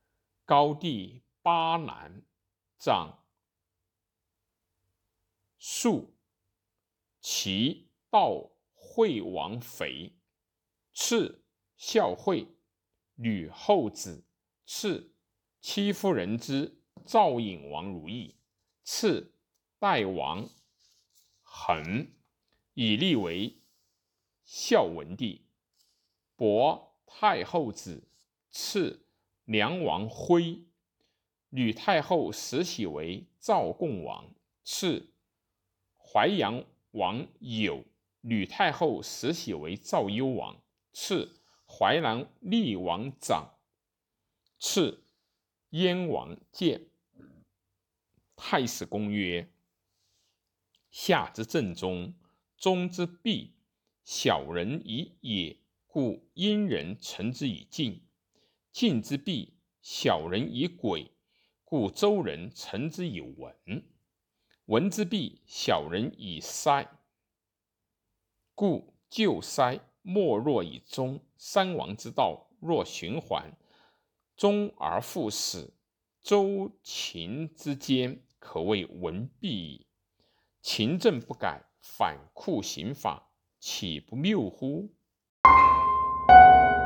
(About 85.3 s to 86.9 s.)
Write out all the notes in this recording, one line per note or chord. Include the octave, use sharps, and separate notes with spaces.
C6
F#5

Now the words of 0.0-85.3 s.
高帝八男，长。数其道惠王肥，赐孝惠，吕后子，赐戚夫人之赵颖王如意，赐代王恒，以立为孝文帝。伯太后子，赐梁王徽，吕太后时喜为赵共王，赐。淮阳王友，吕太后时喜为赵幽王，赐淮南厉王长，赐燕王建。太史公曰：夏之正中，中之弊，小人以也，故殷人成之以敬；敬之弊，小人以诡，故周人成之以文。文之弊，小人以塞，故旧塞莫若以终。三王之道，若循环，终而复始。周秦之间，可谓文弊矣。秦政不改，反酷刑法，岂不谬乎？